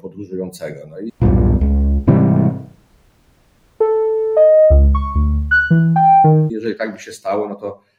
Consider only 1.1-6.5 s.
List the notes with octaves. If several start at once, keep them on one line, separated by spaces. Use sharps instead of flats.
B1 E2 G2 A#2
C#2
G#2 C3 E3 G3
A4
D#5
C#2
C#6
D2
F#6
E3
G5
D#3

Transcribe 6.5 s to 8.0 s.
jeżeli tak by się stało, no to